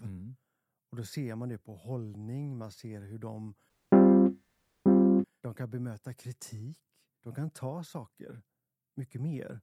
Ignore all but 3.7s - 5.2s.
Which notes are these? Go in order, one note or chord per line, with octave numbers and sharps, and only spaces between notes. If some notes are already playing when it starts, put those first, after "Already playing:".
G3 C4 F4
G3 C4 F4